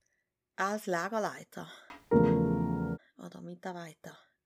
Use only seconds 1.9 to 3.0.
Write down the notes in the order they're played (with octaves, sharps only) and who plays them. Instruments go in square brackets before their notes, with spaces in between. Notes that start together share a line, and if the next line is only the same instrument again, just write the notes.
[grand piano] E2 C#3 F3 A3 A#4